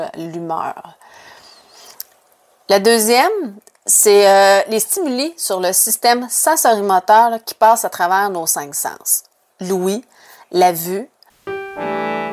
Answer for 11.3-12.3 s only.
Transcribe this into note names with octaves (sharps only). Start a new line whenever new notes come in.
G4
E3 G3 A3 D4